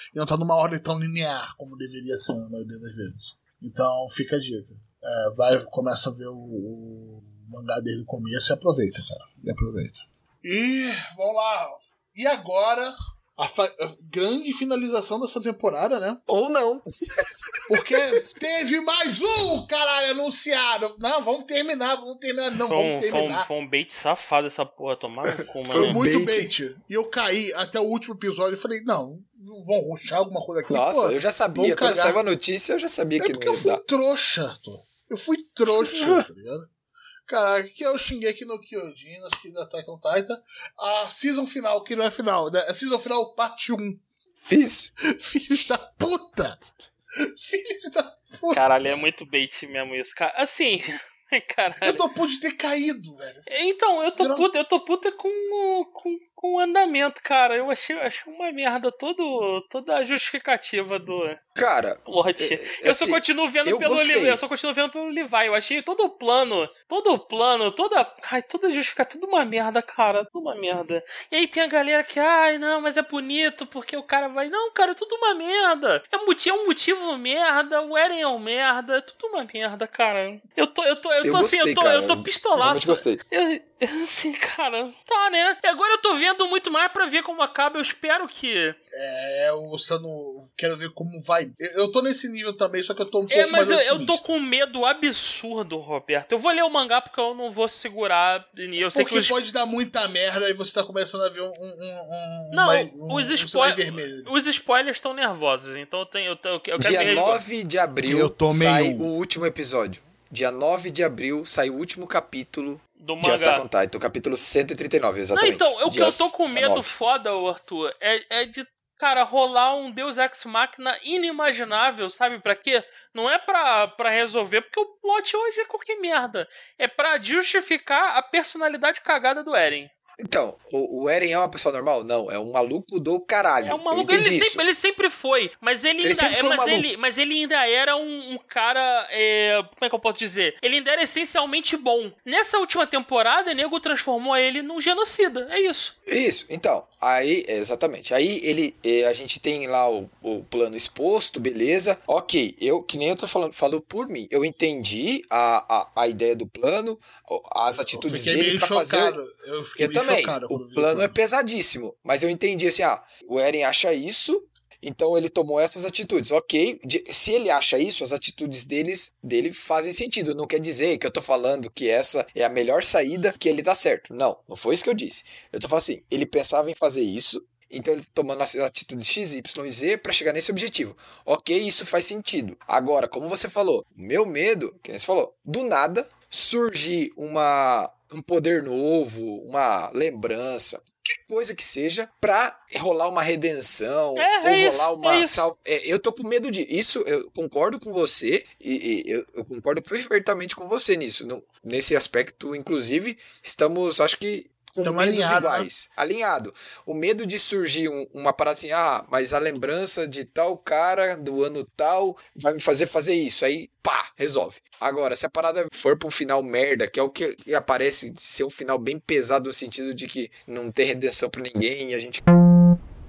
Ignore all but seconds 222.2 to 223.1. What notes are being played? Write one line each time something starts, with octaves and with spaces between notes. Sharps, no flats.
F3